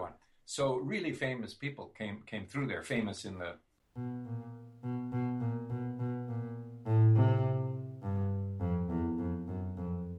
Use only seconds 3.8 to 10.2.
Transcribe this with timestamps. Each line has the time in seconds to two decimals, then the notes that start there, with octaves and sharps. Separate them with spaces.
3.96 B2
4.25 A#2
4.83 B2
5.12 B2
5.40 A#2
5.70 B2
5.99 B2
6.28 A#2
6.86 A2
7.15 C3
8.02 G2
8.60 F2
8.89 E2
9.18 F2
9.48 F#2
9.77 F2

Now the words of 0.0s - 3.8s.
one. So really famous people came came through there, famous in the